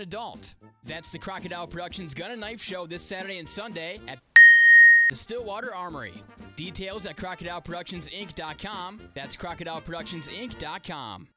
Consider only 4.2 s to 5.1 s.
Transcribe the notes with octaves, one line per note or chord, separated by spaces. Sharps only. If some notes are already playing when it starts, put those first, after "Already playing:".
A#6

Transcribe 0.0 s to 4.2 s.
adult. That's the Crocodile Productions Gun and Knife Show this Saturday and Sunday at